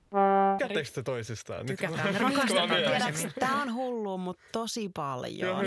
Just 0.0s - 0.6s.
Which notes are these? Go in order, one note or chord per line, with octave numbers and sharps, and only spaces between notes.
G3